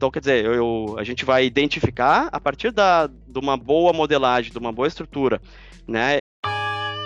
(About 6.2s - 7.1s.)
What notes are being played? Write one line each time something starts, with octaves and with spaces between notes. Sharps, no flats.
G#2 D5 G#5 D6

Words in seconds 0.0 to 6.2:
Então quer dizer, eu, eu a gente vai identificar a partir da, de uma boa modelagem, de uma boa estrutura, né?